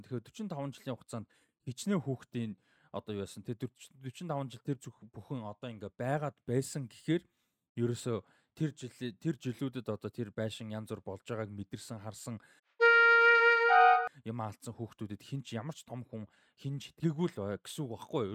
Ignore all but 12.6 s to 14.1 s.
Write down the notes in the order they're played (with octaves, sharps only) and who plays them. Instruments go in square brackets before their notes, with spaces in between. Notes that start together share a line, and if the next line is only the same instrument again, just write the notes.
[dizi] A#4
[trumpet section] F#5 G5 D#6